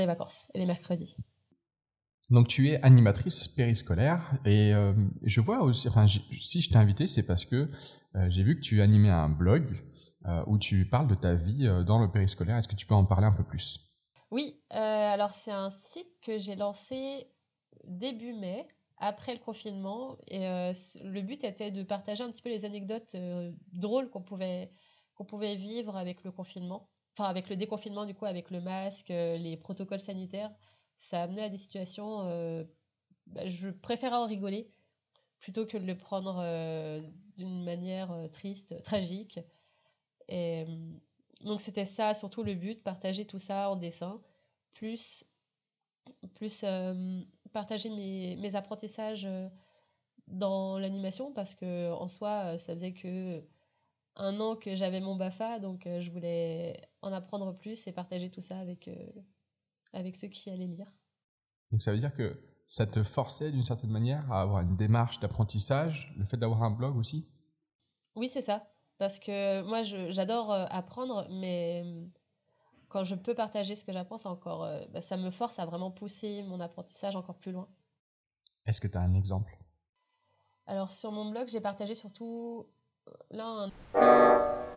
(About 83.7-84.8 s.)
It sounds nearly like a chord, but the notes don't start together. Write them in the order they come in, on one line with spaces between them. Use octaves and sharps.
G2 D#3 D3 B3 B2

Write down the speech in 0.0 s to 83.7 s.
les vacances et les mercredis. Donc tu es animatrice périscolaire et euh, je vois aussi, enfin si je t'ai invité, c'est parce que euh, j'ai vu que tu animais un blog euh, où tu parles de ta vie dans le périscolaire. Est-ce que tu peux en parler un peu plus? Oui, alors c'est un site que j'ai lancé début mai, après le confinement, et le but était de partager un petit peu les anecdotes drôles qu'on pouvait qu'on pouvait vivre avec le confinement, enfin avec le déconfinement du coup, avec le masque, les protocoles sanitaires ça a amené à des situations, euh, bah, je préfère en rigoler plutôt que de le prendre euh, d'une manière euh, triste, tragique. Et donc c'était ça surtout le but, partager tout ça en dessin, plus, plus partager mes, mes apprentissages dans l'animation parce que en soi ça faisait que un an que j'avais mon BAFA donc je voulais en apprendre plus et partager tout ça avec avec ceux qui allaient lire. Donc ça veut dire que ça te forçait d'une certaine manière à avoir une démarche d'apprentissage, le fait d'avoir un blog aussi? Oui, c'est ça. Parce que moi, j'adore euh, apprendre, mais euh, quand je peux partager ce que j'apprends, c'est encore, euh, bah, ça me force à vraiment pousser mon apprentissage encore plus loin. Est-ce que tu as un exemple? Alors sur mon blog, j'ai partagé surtout, là un